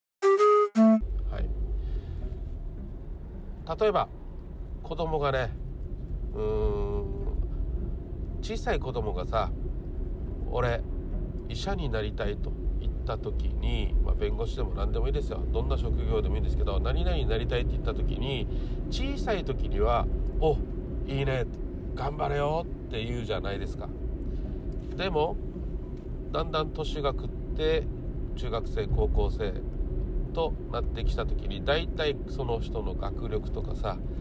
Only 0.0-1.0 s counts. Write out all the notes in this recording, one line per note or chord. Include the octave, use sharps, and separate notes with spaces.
G4
G#4
A3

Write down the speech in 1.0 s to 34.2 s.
はい、例えば子供がねうーん小さい子供がさ「俺医者になりたい」と言った時に、まあ、弁護士でも何でもいいですよ。どんな職業でもいいんですけど何々になりたいって言った時に小さい時には「おいいね頑張れよ」って言うじゃないですか。でもだんだん年が食って中学生高校生となってきた時に大体その人の学力とかさ